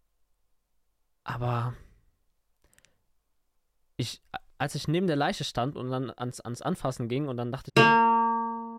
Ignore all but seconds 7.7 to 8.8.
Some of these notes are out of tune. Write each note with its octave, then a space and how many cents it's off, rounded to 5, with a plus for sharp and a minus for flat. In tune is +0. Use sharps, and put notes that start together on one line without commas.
A#3 -25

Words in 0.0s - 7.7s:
Aber ich, als ich neben der Leiche stand und dann ans, ans Anfassen ging und dann dachte